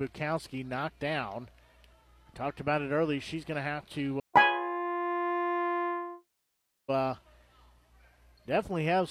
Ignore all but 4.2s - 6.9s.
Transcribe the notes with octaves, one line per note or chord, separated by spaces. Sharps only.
F4 G#5 B5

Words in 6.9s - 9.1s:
uh, definitely have